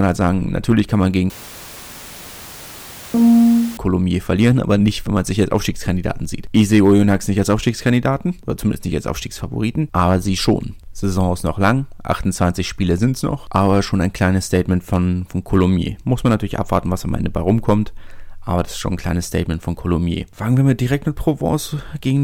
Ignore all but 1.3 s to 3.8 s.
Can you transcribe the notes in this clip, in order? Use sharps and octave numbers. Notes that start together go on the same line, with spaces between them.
A#3